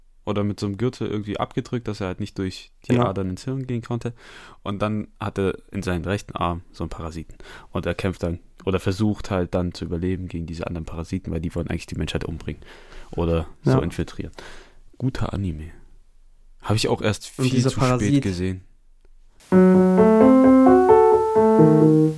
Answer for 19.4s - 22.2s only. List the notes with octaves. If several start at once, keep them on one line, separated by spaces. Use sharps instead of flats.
F#3
F#3
A3
C4
C4
F#4
A4
A4
A3
D#3
D#3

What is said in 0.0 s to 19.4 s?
oder mit so einem Gürtel irgendwie abgedrückt, dass er halt nicht durch die Genau. Adern ins Hirn gehen konnte. Und dann hat er in seinen rechten Arm so einen Parasiten. Und er kämpft dann oder versucht halt dann zu überleben gegen diese anderen Parasiten, weil die wollen eigentlich die Menschheit umbringen oder so Ja. infiltrieren. Guter Anime. Habe ich auch erst viel zu spät Parasit- gesehen.